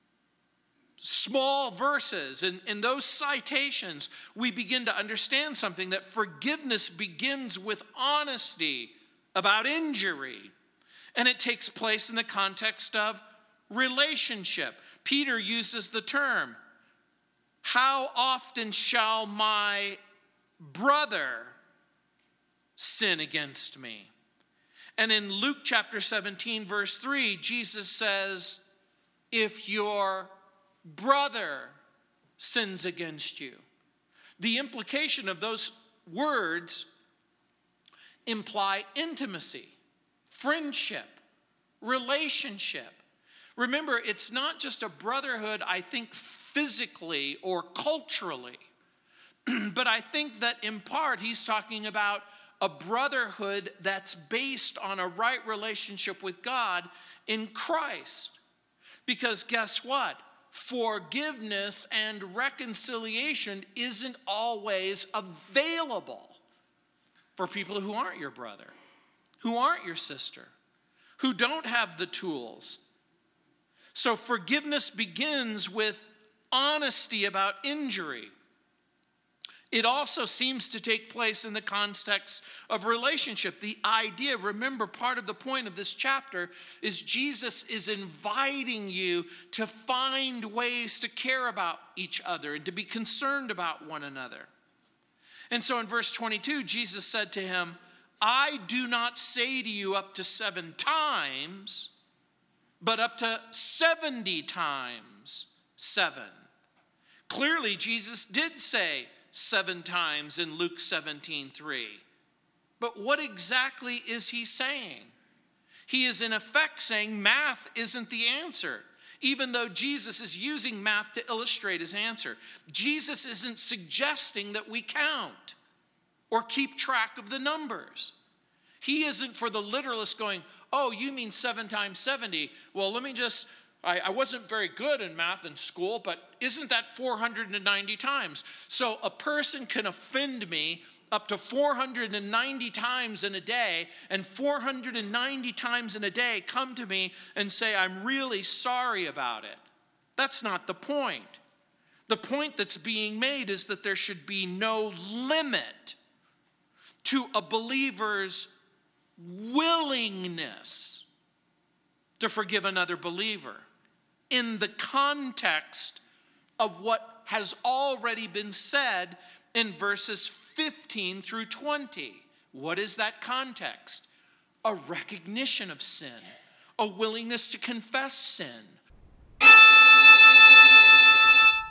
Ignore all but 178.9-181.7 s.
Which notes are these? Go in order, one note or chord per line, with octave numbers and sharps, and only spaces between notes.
A5 E6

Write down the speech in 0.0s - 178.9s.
small verses, in, in those citations, we begin to understand something that forgiveness begins with honesty about injury. And it takes place in the context of relationship. Peter uses the term, How often shall my brother sin against me? And in Luke chapter 17, verse 3, Jesus says, If your brother sins against you. The implication of those words imply intimacy, friendship, relationship. Remember, it's not just a brotherhood, I think, physically or culturally, but I think that in part he's talking about a brotherhood that's based on a right relationship with God in Christ. Because guess what? Forgiveness and reconciliation isn't always available for people who aren't your brother, who aren't your sister, who don't have the tools. So forgiveness begins with honesty about injury. It also seems to take place in the context of relationship. The idea, remember, part of the point of this chapter is Jesus is inviting you to find ways to care about each other and to be concerned about one another. And so in verse 22, Jesus said to him, I do not say to you up to seven times, but up to 70 times seven. Clearly, Jesus did say seven times in Luke 17 3. But what exactly is he saying? He is in effect saying math isn't the answer, even though Jesus is using math to illustrate his answer. Jesus isn't suggesting that we count or keep track of the numbers. He isn't for the literalist going, oh, you mean seven times 70. Well, let me just I, I wasn't very good in math in school, but isn't that 490 times? So a person can offend me up to 490 times in a day, and 490 times in a day come to me and say, I'm really sorry about it. That's not the point. The point that's being made is that there should be no limit to a believer's willingness to forgive another believer in the context of what has already been said in verses 15 through 20. What is that context? A recognition of sin, a willingness to confess sin,